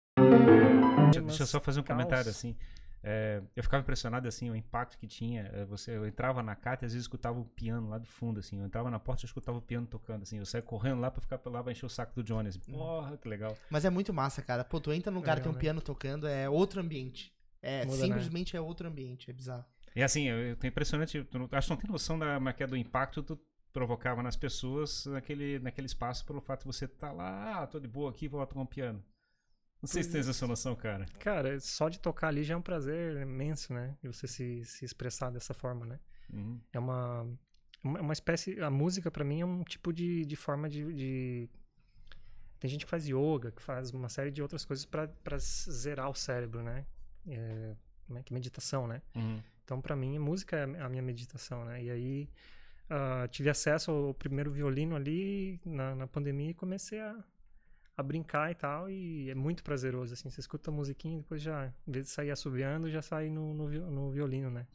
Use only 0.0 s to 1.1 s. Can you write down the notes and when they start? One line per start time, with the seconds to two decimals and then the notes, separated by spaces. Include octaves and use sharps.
0.17 C3
0.31 A#3
0.48 A2
0.62 C4
0.82 B5
0.97 D3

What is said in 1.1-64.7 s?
Deixa, deixa eu só fazer um caos. comentário assim. É, eu ficava impressionado assim o impacto que tinha. É, você, eu entrava na carta e às vezes escutava o piano lá do fundo assim. Eu entrava na porta e escutava o piano tocando assim. Eu saía correndo lá para ficar lá pra encher o saco do Jones. Assim. Porra, que legal. Mas é muito massa, cara. Pô, tu entra num lugar que tem um né? piano tocando, é outro ambiente. É, Muda, né? simplesmente né? é outro ambiente, é bizarro. E assim, eu, eu impressionante, tu não, acho que não tem noção da, é, é do impacto que tu provocava nas pessoas naquele, naquele espaço pelo fato de você estar tá lá, ah, tô de boa aqui, vou tocar um piano. Não sei se tem essa noção, cara. Cara, só de tocar ali já é um prazer imenso, né? E você se, se expressar dessa forma, né? Uhum. É uma, uma espécie. A música, para mim, é um tipo de, de forma de, de, Tem gente que faz yoga, que faz uma série de outras coisas para zerar o cérebro, né? É, como é que meditação, né? Uhum. Então, para mim, música é a minha meditação, né? E aí uh, tive acesso ao primeiro violino ali na, na pandemia e comecei a, a brincar e tal, e é muito prazeroso, assim, você escuta a musiquinha e depois já, em vez de sair assobiando, já sai no, no, no violino, né?